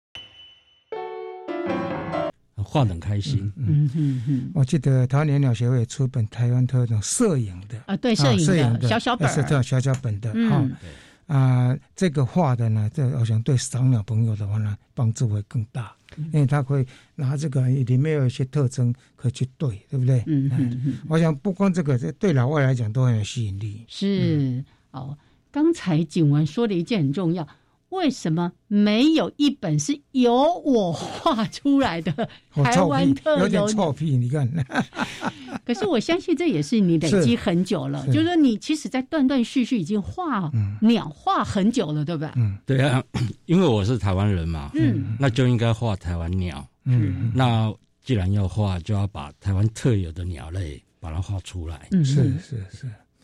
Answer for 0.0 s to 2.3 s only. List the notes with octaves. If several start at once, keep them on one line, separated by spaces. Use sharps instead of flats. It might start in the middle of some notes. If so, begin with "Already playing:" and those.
F#7
F#4 A4
D4 E4 F4
F#2 A2 E3 C4
G#1 E2
D#4 F#4 D5 E5 F5 C6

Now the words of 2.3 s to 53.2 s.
画的开心。嗯嗯嗯。我记得台湾鸟协会出本台湾特种摄影的啊，对，摄影的小小本，是这样小小本的哈。啊，这个画的呢，这我想对赏鸟朋友的话呢，帮助会更大。因为他会拿这个里面有一些特征可以去对，对不对？嗯嗯嗯。我想不光这个，这对老外来讲都很有吸引力。是哦，刚才景文说的一件很重要，为什么没有一本是由我画出来的台湾特有点臭屁？你看，可是我相信这也是你累积很久了，就是说你其实，在断断续续已经画鸟画很久了，对吧？嗯，对啊，因为我是台湾人嘛，嗯，那就应该画台湾鸟，嗯，那既然要画，就要把台湾特有的鸟类把它画出来，嗯，是是是，